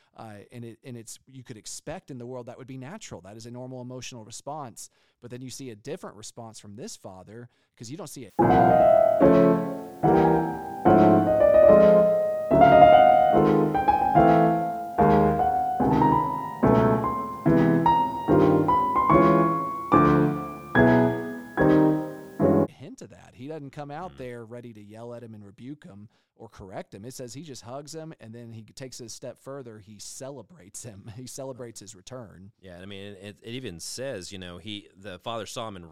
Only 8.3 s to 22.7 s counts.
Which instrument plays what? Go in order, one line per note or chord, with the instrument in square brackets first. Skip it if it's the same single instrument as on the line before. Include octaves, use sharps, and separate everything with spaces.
[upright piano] C2 A#2 F3 [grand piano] G#5
[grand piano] F#5
F5
D#5
E5
[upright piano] C#3 F3 A3 C#4
[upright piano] E3 G3 A#3 [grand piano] F#5
[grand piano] G5
G#5
G5
[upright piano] G#2 F3 A3 C#4 E4 [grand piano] F#5
[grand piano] D#5
D5
D#5
D5
[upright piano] F3 G#3 C4 F4 A4 [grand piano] D#5
[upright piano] D2 C#3 F#3 [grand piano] E5
[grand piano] F5
D#5
F5
F#5
[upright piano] D#3 G#3 C4 F4 A4
[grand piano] G5
G#5
G5
[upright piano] E3 A3 C4 [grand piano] F5
[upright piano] D#2 D#3 G#3 [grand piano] F5
[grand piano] F#5
[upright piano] C#2 C3 D#3 [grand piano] G#5
[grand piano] A5
A#5
B5
[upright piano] C#2 B2 F#3 A3
[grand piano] C6
[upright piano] C3 E3 G#3 B3
[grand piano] A#5
[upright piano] G2 D#3 G3 C4 F4
[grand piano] B5
C6
[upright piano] E3 G#3 C#4 F4 [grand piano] C#6
[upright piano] D2 D3 F3 [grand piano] D6
[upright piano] B2 F#3 B3 E4 G#4 [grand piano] G#6
[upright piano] D#3 G3 C4 D#4 [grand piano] G#6
[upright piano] G2 E3 G#3 C#4 F#4